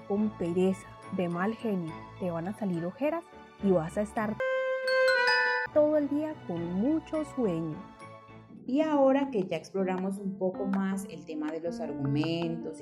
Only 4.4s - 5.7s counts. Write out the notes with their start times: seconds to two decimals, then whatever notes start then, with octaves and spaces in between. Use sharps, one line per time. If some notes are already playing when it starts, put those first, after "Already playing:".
Already playing: C5 G6
4.87 C5 G6
5.08 F#6
5.18 B4
5.27 A5 A6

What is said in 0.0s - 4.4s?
con pereza, de mal genio, te van a salir ojeras y vas a estar